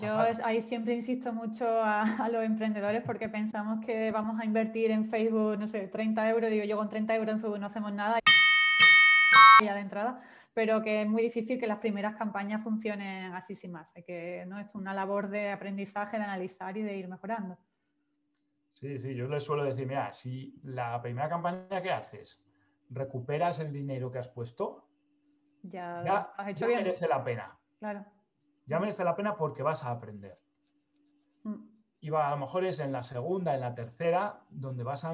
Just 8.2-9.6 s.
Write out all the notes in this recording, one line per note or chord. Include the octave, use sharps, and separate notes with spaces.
D#6 A#6 C#7 E7 G7
D#6 A#6 C#7 E7 G7
C#6 E6 G6 C#7